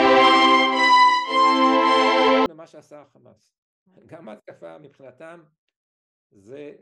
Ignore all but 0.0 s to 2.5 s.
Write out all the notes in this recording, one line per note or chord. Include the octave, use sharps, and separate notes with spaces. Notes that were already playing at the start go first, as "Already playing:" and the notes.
Already playing: C4 E4 G4
C6
B5
C4 E4 A4 C6
C6